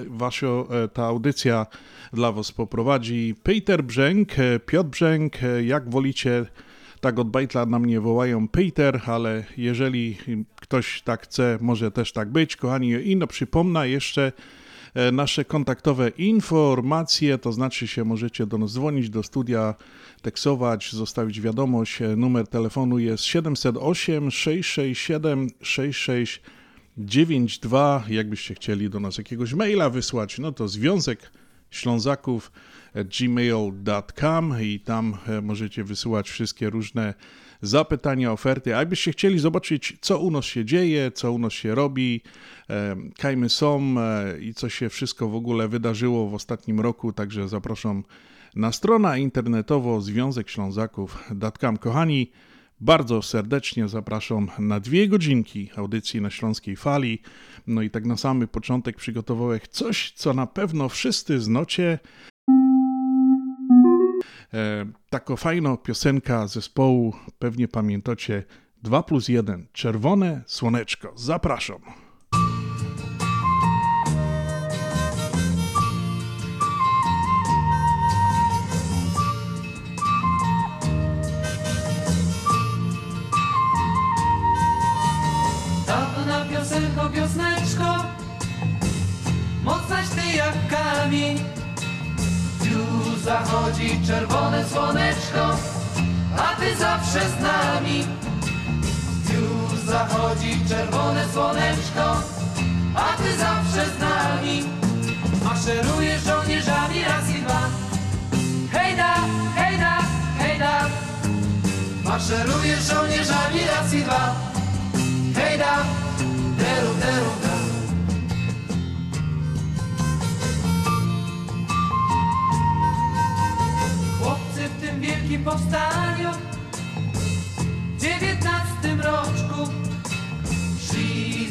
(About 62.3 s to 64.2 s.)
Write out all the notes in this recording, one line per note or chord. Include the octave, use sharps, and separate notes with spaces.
C4
B3
F4
F#4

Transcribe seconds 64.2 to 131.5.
E, taka fajna piosenka zespołu, pewnie pamiętacie, 2 plus 1, Czerwone Słoneczko. Zapraszam. Kamień Tu zachodzi czerwone słoneczko A ty zawsze z nami. Tu zachodzi czerwone słoneczko A ty zawsze z nami. Maszerujesz żołnierzami raz i dwa. Hejda, hejda, hejda. Maszerujesz żołnierzami raz i dwa. Hejda, deru, deru, da. Wielkim powstaniu. W dziewiętnastym roczku Szli